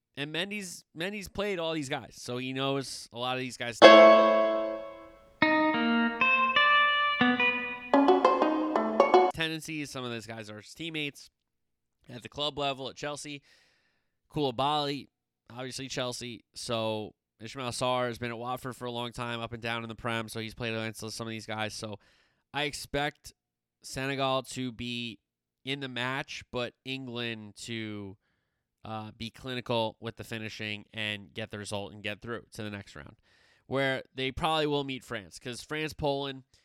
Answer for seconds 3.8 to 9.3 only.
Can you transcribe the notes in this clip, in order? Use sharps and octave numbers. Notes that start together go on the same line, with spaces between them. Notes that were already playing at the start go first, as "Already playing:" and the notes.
A3 E4 C5 C#5
D#4
A#3
C5
D5
B3
B4
C#4
F#4
C5
D#4
A3
C#5
F#4